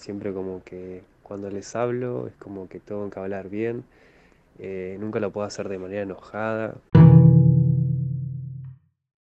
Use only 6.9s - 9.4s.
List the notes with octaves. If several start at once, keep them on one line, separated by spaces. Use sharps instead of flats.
F#2 C3 D#3 E3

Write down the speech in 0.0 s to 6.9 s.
Siempre como que cuando les hablo es como que tengo que hablar bien. Eh, nunca lo puedo hacer de manera enojada.